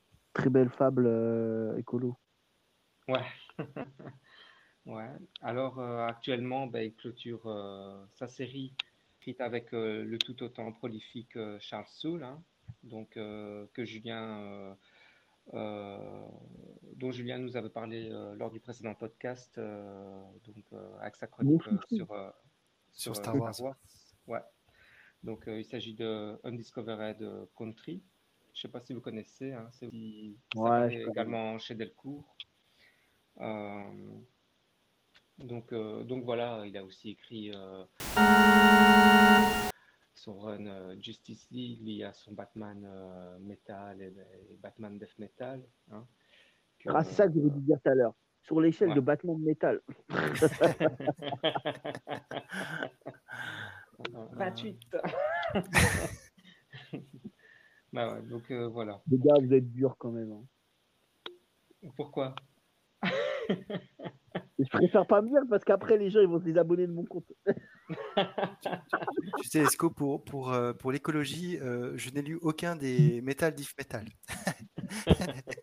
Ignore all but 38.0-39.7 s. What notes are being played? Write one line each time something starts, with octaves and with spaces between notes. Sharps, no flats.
G#3 A3 F#5 A#5 F6